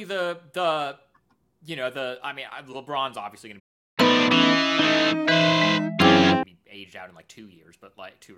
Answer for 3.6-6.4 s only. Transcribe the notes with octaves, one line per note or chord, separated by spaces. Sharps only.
F3 A3 B3 D4 D#4 B4 B5
E3 C#4 D#5
E3 A3 D#4
E3 B4 C5 E5
G#3
F#2 E3 C4 C#4 E4 F4 G#4 D6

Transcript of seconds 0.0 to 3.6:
the the you know the I mean LeBron's obviously going